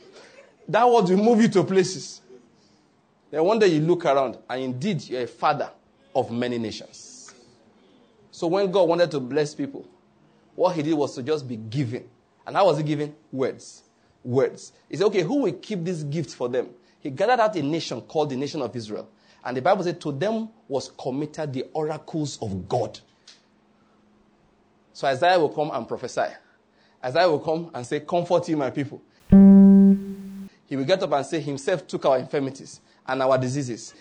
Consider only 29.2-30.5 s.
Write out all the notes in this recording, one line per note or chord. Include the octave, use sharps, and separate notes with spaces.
G3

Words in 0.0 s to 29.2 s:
that word will move you to places. Then one day you look around, and indeed you're a father of many nations. So when God wanted to bless people, what he did was to just be giving. And how was he giving? Words. Words. He said, okay, who will keep this gift for them? He gathered out a nation called the nation of Israel. And the Bible said, to them was committed the oracles of God. So Isaiah will come and prophesy. Isaiah will come and say, Comfort you, my people.